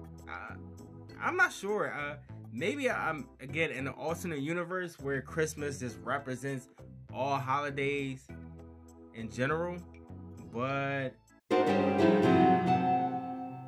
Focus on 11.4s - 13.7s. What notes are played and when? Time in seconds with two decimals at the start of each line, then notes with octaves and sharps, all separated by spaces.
11.50 D4 D#4 F#4 A#4 C5
11.66 G2 G3 C#4 G4 G#4 C5
11.98 F3 G3 D#4 E4 G4 G#4
12.22 F#2 C3 F3 F#3
12.66 C3 F#5 A5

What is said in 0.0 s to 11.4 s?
Uh, I'm not sure. Uh, maybe I'm again in an alternate universe where Christmas just represents all holidays in general. But